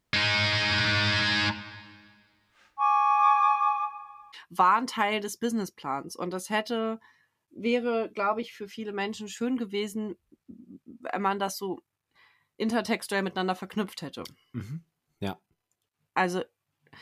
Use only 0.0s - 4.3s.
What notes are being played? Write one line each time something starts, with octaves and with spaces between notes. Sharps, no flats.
G#3 D#4
G#5 C#6 D6